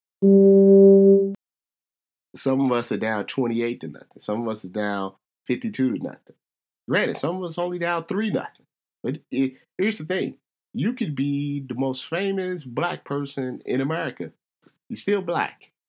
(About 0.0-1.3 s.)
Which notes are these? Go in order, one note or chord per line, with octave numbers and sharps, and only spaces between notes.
G3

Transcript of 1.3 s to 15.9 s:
Some of us are down 28 to nothing. Some of us are down 52 to nothing. Granted, some of us only down 3 nothing. But it, here's the thing you could be the most famous black person in America. You're still black.